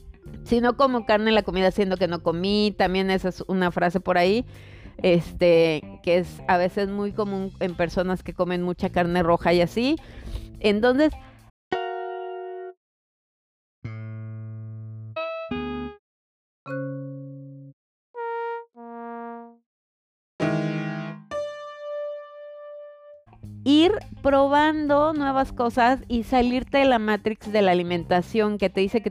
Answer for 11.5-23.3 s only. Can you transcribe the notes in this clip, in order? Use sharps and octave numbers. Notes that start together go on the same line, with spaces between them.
F#4 A#4 F5
A2
E5
D2 B3 G#4
C#3 C#4 C5 F#6
A#4
A#3
D#3 E3 G#3
D5